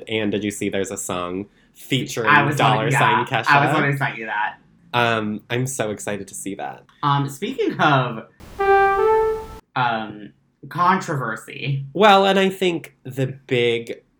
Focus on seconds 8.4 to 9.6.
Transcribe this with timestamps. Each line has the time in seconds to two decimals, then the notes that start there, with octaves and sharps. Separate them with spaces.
8.60 G4
8.98 A4